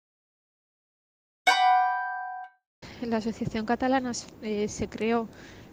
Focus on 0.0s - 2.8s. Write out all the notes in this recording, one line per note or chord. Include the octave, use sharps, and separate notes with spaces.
F#5 G5 B5 D6